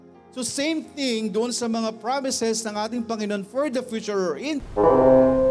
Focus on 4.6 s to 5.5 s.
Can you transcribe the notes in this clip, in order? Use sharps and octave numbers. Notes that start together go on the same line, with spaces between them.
G#2
E3
C3